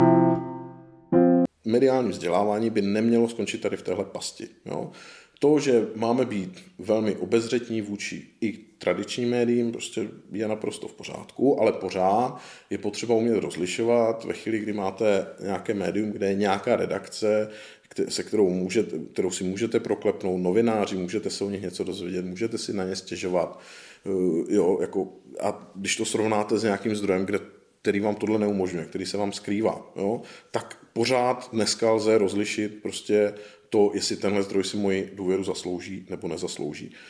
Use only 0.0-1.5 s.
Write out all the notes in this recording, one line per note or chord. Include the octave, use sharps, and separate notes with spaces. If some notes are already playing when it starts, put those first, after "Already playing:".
Already playing: C3 F3 C4 E4
F3 C4 F4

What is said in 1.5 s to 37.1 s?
mediální vzdělávání by nemělo skončit tady v téhle pasti. Jo. To, že máme být velmi obezřetní vůči i tradičním médiím, prostě je naprosto v pořádku, ale pořád je potřeba umět rozlišovat ve chvíli, kdy máte nějaké médium, kde je nějaká redakce, se kterou, můžete, kterou si můžete proklepnout novináři, můžete se o nich něco dozvědět, můžete si na ně stěžovat. Eh, jo, jako, a když to srovnáte s nějakým zdrojem, kde který vám tohle neumožňuje, který se vám skrývá, jo, tak pořád dneska lze rozlišit prostě to, jestli tenhle zdroj si moji důvěru zaslouží nebo nezaslouží.